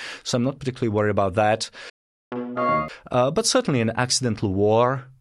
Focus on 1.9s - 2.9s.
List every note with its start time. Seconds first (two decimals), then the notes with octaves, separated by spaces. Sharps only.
2.32 B2
2.57 B2 C#5 D#5 F5
2.69 D#2